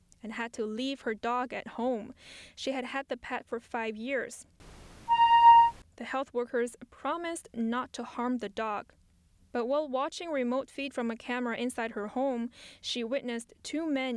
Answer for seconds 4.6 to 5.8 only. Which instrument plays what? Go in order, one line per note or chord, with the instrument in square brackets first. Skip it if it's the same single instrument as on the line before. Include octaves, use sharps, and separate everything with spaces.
[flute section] A#5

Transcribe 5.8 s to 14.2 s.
The health workers promised not to harm the dog. But while watching remote feed from a camera inside her home, she witnessed two men